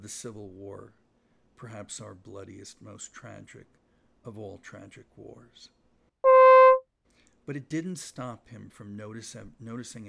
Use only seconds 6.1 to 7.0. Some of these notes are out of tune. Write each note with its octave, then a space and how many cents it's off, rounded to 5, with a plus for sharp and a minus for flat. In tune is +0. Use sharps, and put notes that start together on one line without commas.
C5 -10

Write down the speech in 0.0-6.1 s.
the Civil War, perhaps our bloodiest, most tragic of all tragic wars.